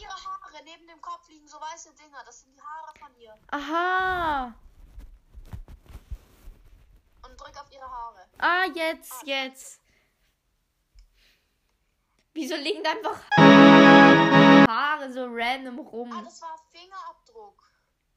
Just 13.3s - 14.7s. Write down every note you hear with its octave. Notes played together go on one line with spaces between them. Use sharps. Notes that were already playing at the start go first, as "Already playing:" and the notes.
G#5
E3 G#3 C#4 A#5
A#5
G#5
A#5
E3 G#3 C#4 A#5